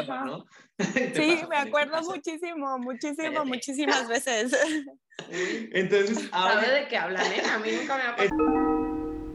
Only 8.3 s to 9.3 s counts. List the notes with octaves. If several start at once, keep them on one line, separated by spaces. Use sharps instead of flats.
D#4
A#4
C#4
F4